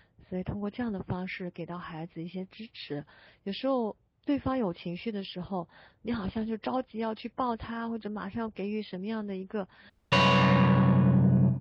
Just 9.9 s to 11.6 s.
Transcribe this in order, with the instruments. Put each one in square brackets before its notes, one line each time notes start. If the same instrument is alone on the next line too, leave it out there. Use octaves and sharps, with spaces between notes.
[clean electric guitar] C2 F#2 B4 C#5